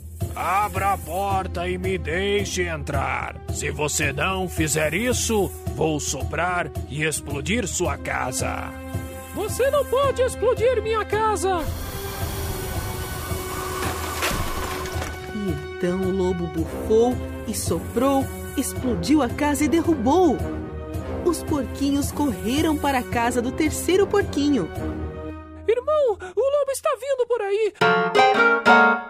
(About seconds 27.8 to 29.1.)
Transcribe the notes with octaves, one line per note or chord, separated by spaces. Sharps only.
F3 F#3 A4
G#4 C5 G5
A3 C#4 A#4
G#3 A#3 A4 C#5 F#5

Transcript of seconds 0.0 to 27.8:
Abra a porta e me deixe entrar. Se você não fizer isso, vou soprar e explodir sua casa. Você não pode explodir minha casa! E então o lobo bufou e soprou, explodiu a casa e derrubou. Os porquinhos correram para a casa do terceiro porquinho. Irmão, o lobo está vindo por aí.